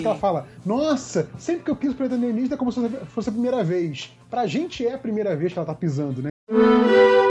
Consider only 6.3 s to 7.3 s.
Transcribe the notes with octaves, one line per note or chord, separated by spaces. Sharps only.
A3 B3 A4
G4 B4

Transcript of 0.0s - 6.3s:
que ela fala, nossa, sempre que eu piso no planeta alienígena é como se fosse- fosse a primeira vez. Pra gente é a primeira vez que ela tá pisando, né?